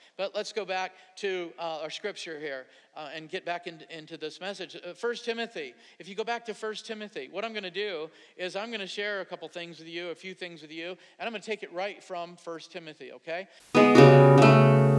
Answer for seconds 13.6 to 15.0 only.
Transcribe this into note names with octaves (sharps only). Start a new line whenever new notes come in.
G#3 B3
C#3 G3 F#4
C#3 A3